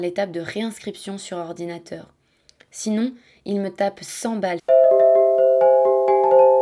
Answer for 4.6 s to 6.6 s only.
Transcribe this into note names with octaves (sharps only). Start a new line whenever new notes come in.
C5 E5
D#5
G4
E5
G4
C5
C5 G#5
G4
G4 G#5
A5
C5
A5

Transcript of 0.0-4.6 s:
l'étape de réinscription sur ordinateur. Sinon, il me tape 100 balles